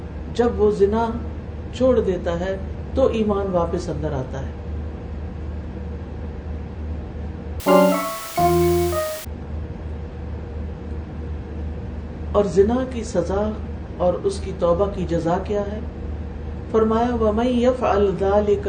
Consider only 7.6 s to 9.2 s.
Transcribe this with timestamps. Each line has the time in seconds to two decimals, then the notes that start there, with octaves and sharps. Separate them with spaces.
7.66 F#3 C#4 D4 G4 C6 F6
7.92 E5 C#6
8.36 E2 F4 C#7
8.92 D#5